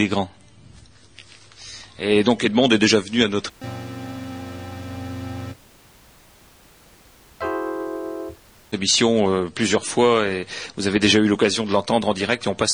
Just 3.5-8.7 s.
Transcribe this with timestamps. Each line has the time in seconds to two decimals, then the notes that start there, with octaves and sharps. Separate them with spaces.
3.61 F#2 A#2 C4
7.41 E4 F#4 G#4 C5 E5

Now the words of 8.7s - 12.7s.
émission euh, plusieurs fois et vous avez déjà eu l'occasion de l'entendre en direct et on passe